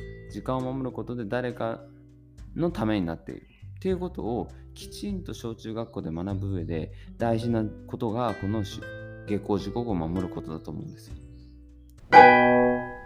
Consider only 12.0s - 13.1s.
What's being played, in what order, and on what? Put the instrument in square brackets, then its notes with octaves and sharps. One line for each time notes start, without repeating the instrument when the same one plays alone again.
[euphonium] B2 [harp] B4 G5 G#5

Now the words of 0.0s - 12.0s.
時間を守ることで誰かのためになっている。っていうことをきちんと小中学校で学ぶ上で大事なことがこの下校時刻を守ることだと思うんですよ。